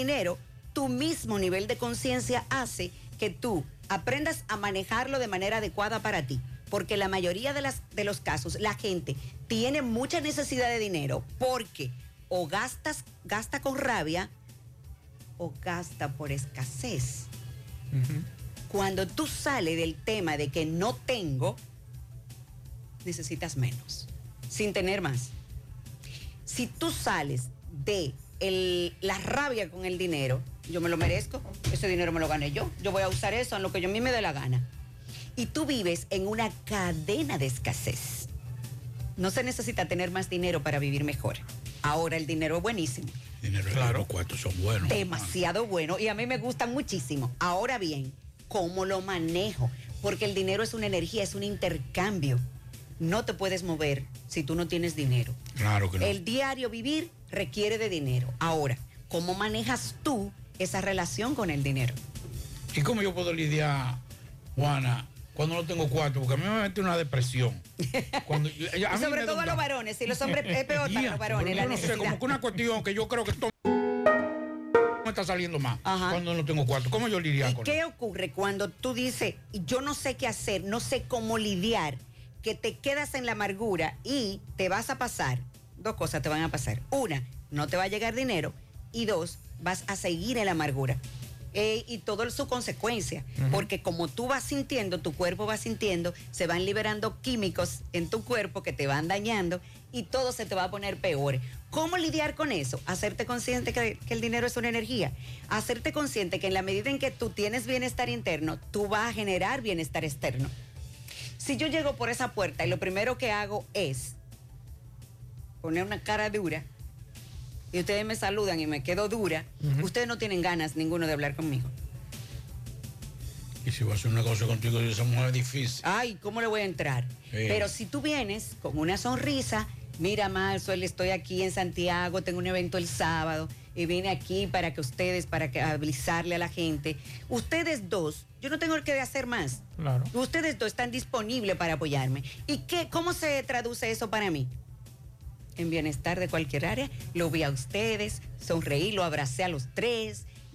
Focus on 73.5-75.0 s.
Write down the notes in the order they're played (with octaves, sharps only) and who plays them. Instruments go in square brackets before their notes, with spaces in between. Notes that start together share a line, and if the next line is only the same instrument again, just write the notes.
[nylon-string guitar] B3 G#4 A4
[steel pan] D#5
[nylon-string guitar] D#4
[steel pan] A#4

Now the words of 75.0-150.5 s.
me está saliendo más Ajá. cuando no tengo cuarto. ¿Cómo yo lidiar ¿Y con qué eso? ocurre cuando tú dices, yo no sé qué hacer, no sé cómo lidiar, que te quedas en la amargura y te vas a pasar? Dos cosas te van a pasar. Una, no te va a llegar dinero. Y dos, vas a seguir en la amargura. Eh, y todo su consecuencia, porque como tú vas sintiendo, tu cuerpo va sintiendo, se van liberando químicos en tu cuerpo que te van dañando y todo se te va a poner peor. ¿Cómo lidiar con eso? Hacerte consciente que, que el dinero es una energía. Hacerte consciente que en la medida en que tú tienes bienestar interno, tú vas a generar bienestar externo. Si yo llego por esa puerta y lo primero que hago es poner una cara dura y ustedes me saludan y me quedo dura, ustedes no tienen ganas ninguno de hablar conmigo. Y si voy a hacer un negocio contigo y esa mujer es difícil. Ay, ¿cómo le voy a entrar? Sí. Pero si tú vienes con una sonrisa, mira, Marcel, estoy aquí en Santiago, tengo un evento el sábado y vine aquí para que ustedes, para que avisarle a la gente. Ustedes dos, yo no tengo que hacer más. Claro. Ustedes dos están disponibles para apoyarme. ¿Y qué, cómo se traduce eso para mí? En bienestar de cualquier área. Lo vi a ustedes, sonreí, lo abracé a los tres.